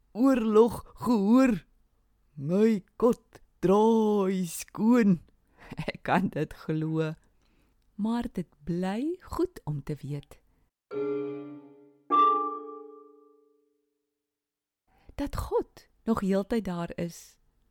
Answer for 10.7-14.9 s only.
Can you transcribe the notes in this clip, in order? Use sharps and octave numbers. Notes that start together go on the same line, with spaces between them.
C#3 D4 G4 G#4 B4
D4 G#4 A4 D6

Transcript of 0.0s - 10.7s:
oorlog gehoor. My God, draai skoon. Ek kan dit glo. Maar dit bly goed om te weet